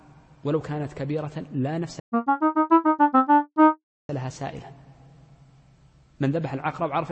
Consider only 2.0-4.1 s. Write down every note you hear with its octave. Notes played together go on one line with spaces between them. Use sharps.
A#3
C#4
D#4
D#4
E4
D#4
D4
C4
D4
D#4